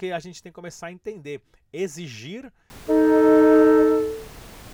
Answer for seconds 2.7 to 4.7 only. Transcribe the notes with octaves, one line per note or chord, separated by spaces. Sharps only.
D#4 A4